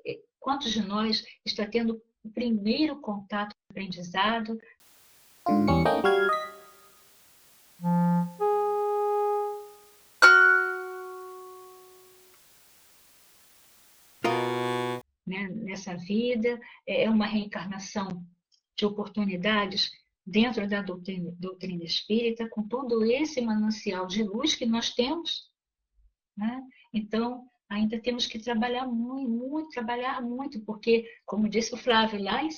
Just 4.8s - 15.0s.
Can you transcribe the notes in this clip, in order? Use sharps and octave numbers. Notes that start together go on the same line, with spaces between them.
G#2 D3 F4
E2 G3 C#4 C#7
A3 A#3 C#4 D#4 D#5 G5
G3 F#4 F5 G#6
D#5 B6
F3
G#4
F#4 F6 F#6
B2 F4 A#4 D#5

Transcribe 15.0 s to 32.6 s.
né, nessa vida? É uma reencarnação de oportunidades dentro da doutrina, doutrina espírita, com todo esse manancial de luz que nós temos. Né? Então, ainda temos que trabalhar muito, muito, trabalhar muito, porque, como disse o Flávio lá,